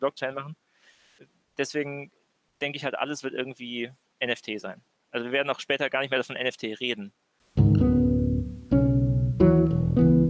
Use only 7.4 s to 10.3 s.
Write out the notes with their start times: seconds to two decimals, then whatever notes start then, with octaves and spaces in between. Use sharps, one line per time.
7.57 C#2 G#2 D#3
7.78 D1 F#2 B3
8.71 B1 C#3 C#4
9.40 D#2 E3 F#3
9.71 E1
9.97 C#2 E3 B3